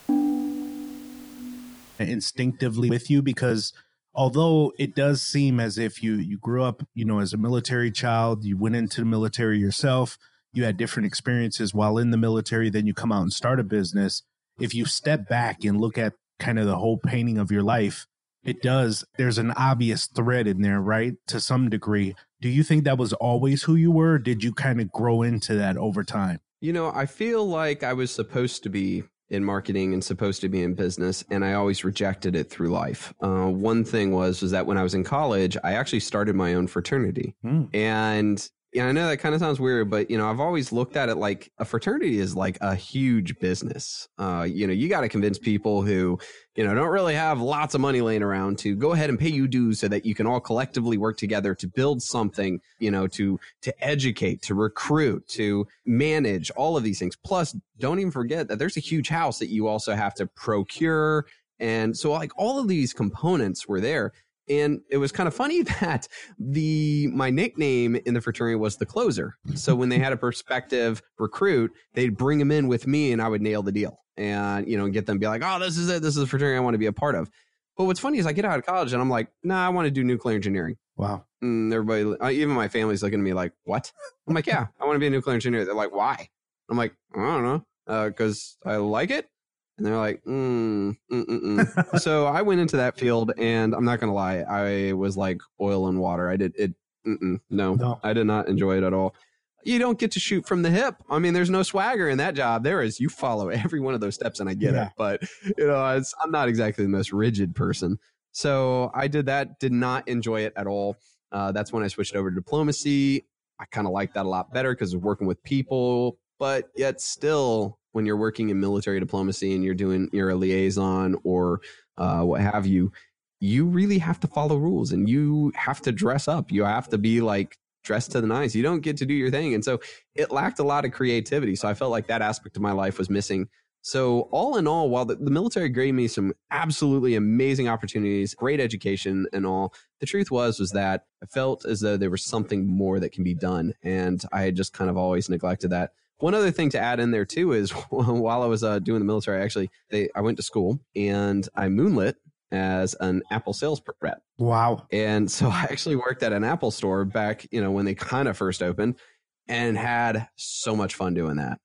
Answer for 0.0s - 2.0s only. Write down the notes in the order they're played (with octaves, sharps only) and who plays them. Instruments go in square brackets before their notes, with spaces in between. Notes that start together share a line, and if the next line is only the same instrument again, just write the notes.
[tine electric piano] B3 [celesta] D4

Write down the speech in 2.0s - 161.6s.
of instinctively with you? Because although it does seem as if you you grew up you know as a military child you went into the military yourself you had different experiences while in the military then you come out and start a business. If you step back and look at kind of the whole painting of your life it does there's an obvious thread in there right to some degree do you think that was always who you were or did you kind of grow into that over time You know, I feel like I was supposed to be in marketing and supposed to be in business, and I always rejected it through life. Uh, one thing was was that when I was in college, I actually started my own fraternity, Hmm. and yeah, I know that kind of sounds weird, but you know, I've always looked at it like a fraternity is like a huge business. Uh, you know, you got to convince people who, you know, don't really have lots of money laying around to go ahead and pay you dues so that you can all collectively work together to build something, you know, to to educate, to recruit, to manage all of these things. Plus, don't even forget that there's a huge house that you also have to procure. And so like all of these components were there. And it was kind of funny that the my nickname in the fraternity was the closer. So when they had a prospective recruit, they'd bring him in with me and I would nail the deal and you know get them be like, "Oh, this is it. This is a fraternity I want to be a part of." But what's funny is I get out of college and I'm like, "Nah, I want to do nuclear engineering." Wow. And everybody, uh, even my family's looking at me like, "What?" I'm like, "Yeah, I want to be a nuclear engineer." They're like, "Why?" I'm like, "I don't know, because I like it." And they're like, mm, mm, mm, mm. so I went into that field, and I'm not gonna lie, I was like oil and water. I did it. Mm-mm, no, No. I did not enjoy it at all. You don't get to shoot from the hip. I mean, there's no swagger in that job. There is. You follow every one of those steps, and I get Yeah. it. But you know, I'm not exactly the most rigid person. So I did that. Did not enjoy it at all. Uh, that's when I switched over to diplomacy. I kind of like that a lot better because of working with people, but yet still, when you're working in military diplomacy and you're doing you're a liaison or uh, what have you, you really have to follow rules and you have to dress up. You have to be like dressed to the nines. You don't get to do your thing, and so it lacked a lot of creativity. So I felt like that aspect of my life was missing. So all in all, while the, the military gave me some absolutely amazing opportunities, great education and all, the truth was was that I felt as though there was something more that can be done, and I had just kind of always neglected that. One other thing to add in there too is while I was uh, doing the military, actually, they, I went to school and I moonlit as an Apple sales rep. Wow. And so I actually worked at an Apple store back, you know, when they kind of first opened and had so much fun doing that.